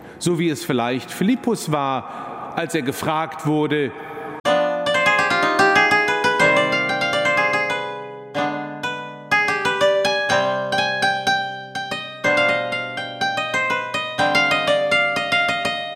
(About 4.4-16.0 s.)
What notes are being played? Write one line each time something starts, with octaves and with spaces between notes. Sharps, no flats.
F3 B3 D4 D5
D5
C5
G#4
G4
F4
D#4
G4
G#4
G#4
B4
B4
C3 D#3 G3 C5
D5
F5
G5
F5
D5
C5
G#4
G#4
B4
D3 G#3 B3 D4
B4
G#4
G4
B4
D5
G#5
C3 G3 C4 G5
G5
G#5
G5
G5
G5
D#5
B2 G3 D4 C5
F5
D#5
F5
G5
G5
D#5
C5
B4
D#5
D3 G3 C4 G5
F5
D#5
D5
F5
D#5
F5
D#5
D#5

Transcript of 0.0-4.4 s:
So wie es vielleicht Philippus war, als er gefragt wurde,